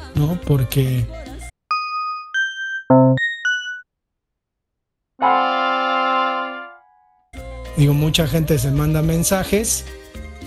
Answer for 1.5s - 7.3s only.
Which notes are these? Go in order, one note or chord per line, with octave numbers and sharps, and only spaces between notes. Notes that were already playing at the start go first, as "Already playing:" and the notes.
D#6
G6
C3
A#6
F#6
C4 F4 D5 F5 F#5 G#5 B5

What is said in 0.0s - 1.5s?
¿no? Porque,